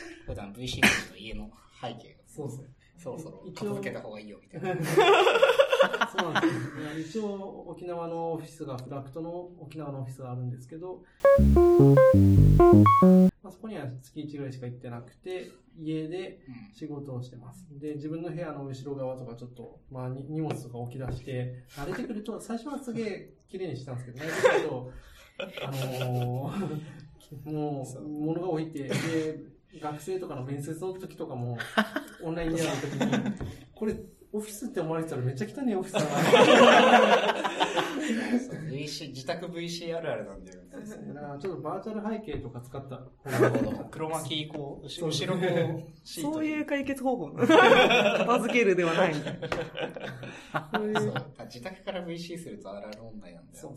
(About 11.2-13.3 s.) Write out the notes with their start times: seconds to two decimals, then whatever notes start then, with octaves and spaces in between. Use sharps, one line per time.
11.25 C#5
11.38 C#2
11.56 F4
11.79 C#3
11.97 C5
12.14 G2
12.37 G1
12.60 F4
12.73 G#2
12.86 C#6
13.02 F#3